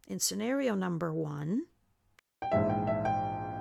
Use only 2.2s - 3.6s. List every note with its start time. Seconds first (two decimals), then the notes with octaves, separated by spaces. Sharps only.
2.42 G5
2.52 A#1 G#2 E3 G#3 E5
2.69 G5
2.87 E5
3.05 G5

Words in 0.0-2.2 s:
In scenario number one,